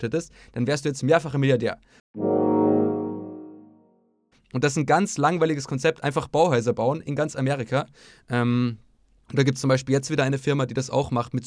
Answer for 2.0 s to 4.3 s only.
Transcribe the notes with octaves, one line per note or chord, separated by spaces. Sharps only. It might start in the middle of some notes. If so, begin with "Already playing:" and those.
G#2 D#3 F#3 A#3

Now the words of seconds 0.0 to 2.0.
hättest, dann wärst du jetzt mehrfacher Milliardär.